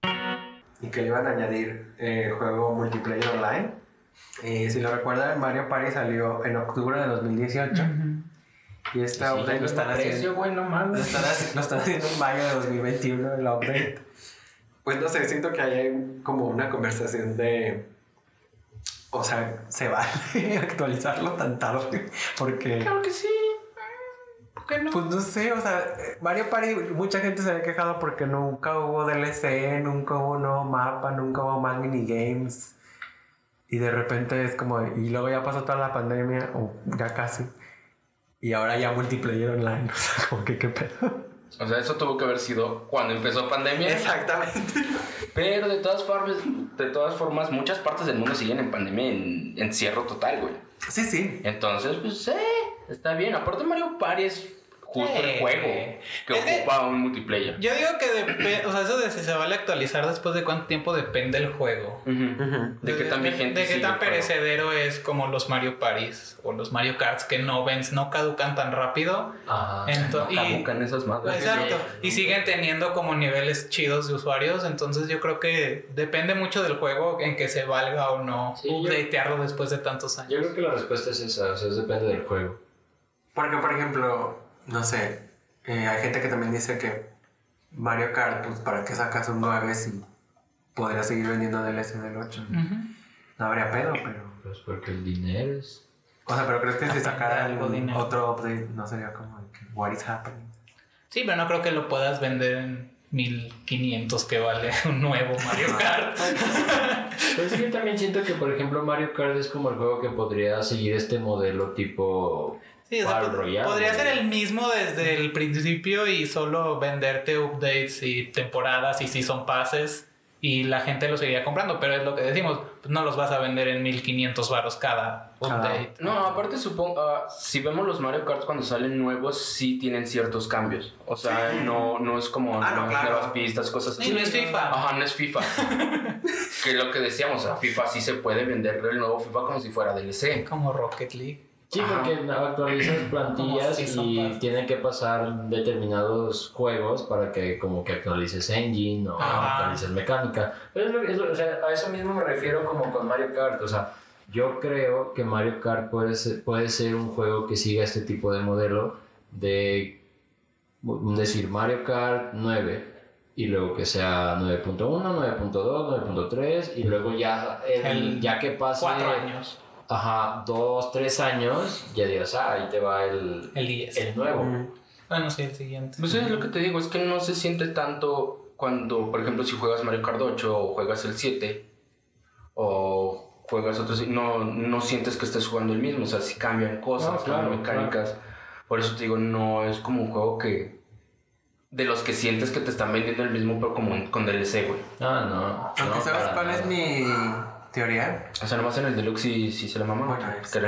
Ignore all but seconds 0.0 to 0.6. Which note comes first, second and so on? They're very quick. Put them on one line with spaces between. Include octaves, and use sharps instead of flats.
F#3 A#4 F#4 B3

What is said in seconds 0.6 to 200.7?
y que le iban a añadir eh, juego multiplayer online. Eh, si lo recuerdan, Mario Party salió en octubre de 2018 y este Sí, update lo están haciendo. güey, no Lo mames. están, lo están haciendo en mayo de 2021 el update. Pues no sé, siento que hay como una conversación de. O sea, se vale actualizarlo tan tarde. Porque. Claro que sí. ¿Por qué no? Pues no sé, o sea, Mario Party, mucha gente se había quejado porque nunca hubo DLC, nunca hubo nuevo mapa, nunca hubo más minigames. Y de repente es como, y luego ya pasó toda la pandemia, o ya casi. Y ahora ya multiplayer online, o sea, como que qué pedo. O sea, eso tuvo que haber sido cuando empezó pandemia. Exactamente. Pero de todas formas, de todas formas, muchas partes del mundo siguen en pandemia en encierro total, güey. Sí, sí. Entonces, pues, eh, está bien. Aparte, Mario Party es justo Sí. el juego que Es que- ocupa un multiplayer. Yo digo que depende, o sea, eso de si se vale actualizar después de cuánto tiempo depende del juego. De qué tan vigente De qué tan el juego. perecedero es como los Mario Parties o los Mario Karts que no ven, no caducan tan rápido. Ajá. Ento- No y- caducan esas madres. Exacto. Y siguen teniendo como niveles chidos de usuarios. Entonces yo creo que depende mucho del juego en que se valga o no Sí, yo- updatearlo después de tantos años. Yo creo que la respuesta es esa, o sea, es depende del juego. Porque, por ejemplo, no sé, Eh, hay gente que también dice que Mario Kart, pues para qué sacas un 9 si podría seguir vendiendo DLC del 8. No habría pedo, pero. Pues porque el dinero es. O sea, pero crees que si sacaran otro update no sería como de que what is happening. Sí, pero no creo que lo puedas vender en 1500 que vale un nuevo Mario Kart. Pues yo también siento que, por ejemplo, Mario Kart es como el juego que podría seguir este modelo tipo. Sí, o sea, Royale, podría ser el mismo desde el principio y solo venderte updates y temporadas y season passes y la gente lo seguiría comprando, pero es lo que decimos, no los vas a vender en 1500 varos cada update. No, aparte supongo, ah, si vemos los Mario Kart cuando salen nuevos, sí tienen ciertos cambios. O sea, no, no es como Ah, no, nuevas claro. nuevas pistas, cosas Sí, así. no es FIFA. Ajá, no es FIFA. que es lo que decíamos, a FIFA sí se puede vender el nuevo FIFA como si fuera DLC. Como Rocket League. Sí, Ajá. porque actualizas plantillas y tienen que pasar determinados juegos para que como que actualices engine o Ajá. actualices mecánica. Pero es lo, es o sea, a eso mismo me refiero como con Mario Kart. O sea, yo creo que Mario Kart puede ser, puede ser un juego que siga este tipo de modelo de decir Mario Kart 9 y luego que sea 9.1, 9.2, 9.3 y luego ya, el- El ya que pase... Cuatro años. Ajá, dos, tres años, ya digas, ah, ahí te va el, El 10. el nuevo. Bueno, sí, el siguiente. Pues es lo que te digo, es que no se siente tanto cuando, por ejemplo, si juegas Mario Kart 8 o juegas el 7 o juegas otros, no, no sientes que estés jugando el mismo, o sea, si cambian cosas, No, claro, cambian mecánicas. Por eso te digo, no es como un juego que... De los que sientes que te están vendiendo el mismo, pero como con DLC, güey. Ah, no. Aunque no, sabes cuál es mi teoría. O sea, nomás en el Deluxe sí, sí se la mamá, Bueno, es- que era